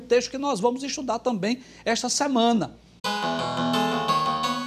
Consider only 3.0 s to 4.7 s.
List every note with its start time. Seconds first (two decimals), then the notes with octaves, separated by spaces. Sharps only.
3.04 G#3 B4
3.23 E2
3.39 B2
3.57 E2
3.74 G#3 A4
3.92 D#2
4.08 D#3 C#5
4.26 D#2
4.43 B3 C#5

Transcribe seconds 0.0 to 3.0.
texto que nós vamos estudar também esta semana.